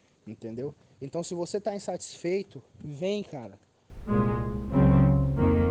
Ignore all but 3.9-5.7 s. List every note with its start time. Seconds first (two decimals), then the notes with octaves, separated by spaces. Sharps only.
4.08 C2 A#2 G#3
4.73 C#2 C#3 F#3 C4
5.37 F2 D#3 A#3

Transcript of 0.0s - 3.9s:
entendeu? Então se você está insatisfeito, vem, cara,